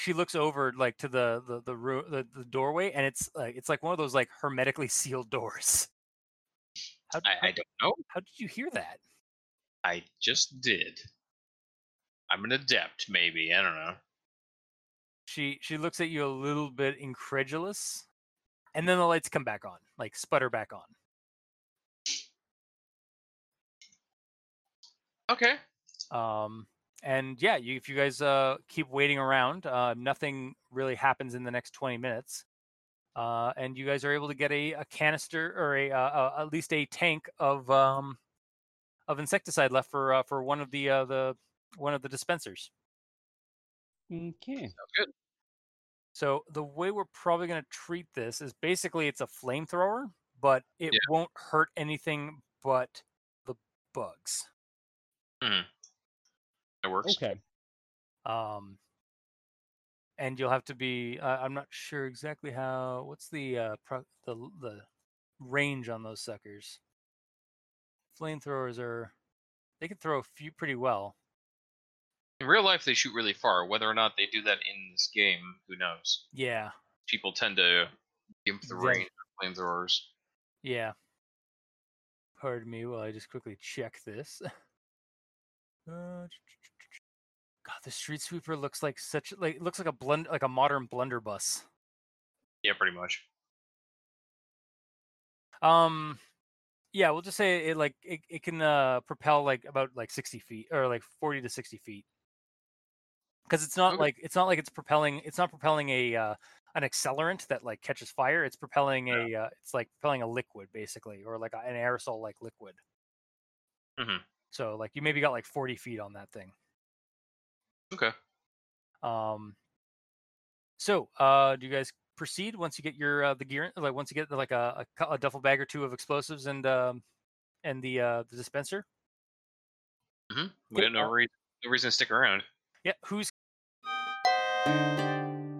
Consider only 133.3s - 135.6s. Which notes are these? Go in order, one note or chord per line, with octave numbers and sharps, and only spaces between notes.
G5 D#6
C5 D#5 F#5
D3 D#4
G4 D5